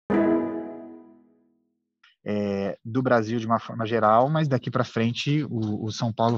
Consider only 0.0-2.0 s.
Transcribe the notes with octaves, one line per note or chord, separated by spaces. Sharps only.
G#3 B3 E4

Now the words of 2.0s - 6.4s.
é, do Brasil de uma forma geral, mas daqui para frente o, o, São Paulo